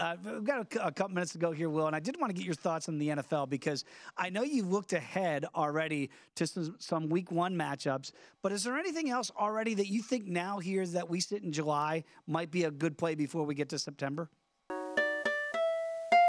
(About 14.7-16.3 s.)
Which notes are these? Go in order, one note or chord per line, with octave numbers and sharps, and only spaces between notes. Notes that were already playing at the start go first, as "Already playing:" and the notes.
Already playing: D#4 F#4 C#5
D5
D5
E5
F5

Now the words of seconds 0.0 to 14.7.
Uh, we've got a, a, couple minutes to go here, Will, and I did want to get your thoughts on the NFL because I know you've looked ahead already to some, some Week One matchups. But is there anything else already that you think now here that we sit in July might be a good play before we get to September?